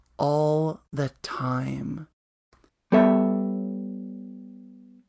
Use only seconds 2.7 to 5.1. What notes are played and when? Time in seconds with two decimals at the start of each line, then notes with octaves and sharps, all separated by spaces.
2.92 G3 B3 A4 C#5 E5